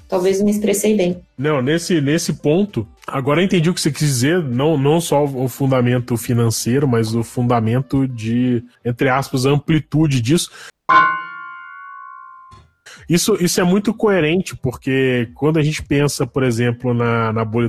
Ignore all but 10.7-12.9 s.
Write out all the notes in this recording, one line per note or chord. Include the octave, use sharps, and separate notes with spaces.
C6 C#6 F6 F#6 C#7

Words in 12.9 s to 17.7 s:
Isso, isso é muito coerente, porque quando a gente pensa, por exemplo, na, na bolha